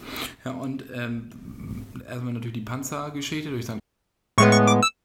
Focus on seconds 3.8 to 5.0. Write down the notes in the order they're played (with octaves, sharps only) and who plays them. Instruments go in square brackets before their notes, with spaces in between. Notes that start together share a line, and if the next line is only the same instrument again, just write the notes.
[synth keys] A2 G#3 B3 C#6
C#6
D6
E6